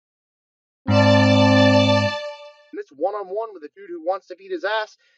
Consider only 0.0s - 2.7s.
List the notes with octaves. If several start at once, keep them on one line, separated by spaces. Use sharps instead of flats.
G#2 C4 D5 A5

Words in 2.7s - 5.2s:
And it's one-on-one with a dude who wants to beat his ass